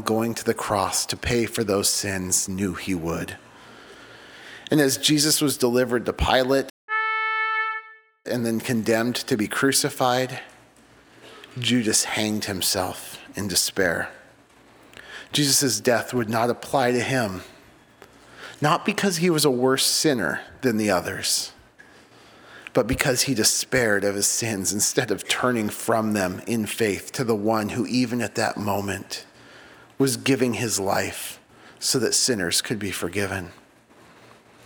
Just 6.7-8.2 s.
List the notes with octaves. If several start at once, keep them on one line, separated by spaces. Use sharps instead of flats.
A4